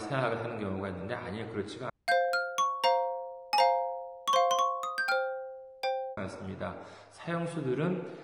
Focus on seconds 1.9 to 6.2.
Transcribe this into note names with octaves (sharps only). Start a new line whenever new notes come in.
C5 F5 G6
F6
C#6
C5 F5 A#5
G#5
C5 F5 A#5
C#6
C5 F5 C6
C6
C#6
D#6
G6
C5 G5 F6
C5 G5